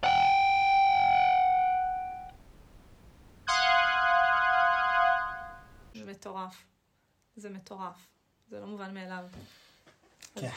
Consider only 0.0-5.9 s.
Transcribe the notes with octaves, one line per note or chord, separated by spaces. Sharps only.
F#5 G5
F5 F#5 C6 D#6 F#6 G#6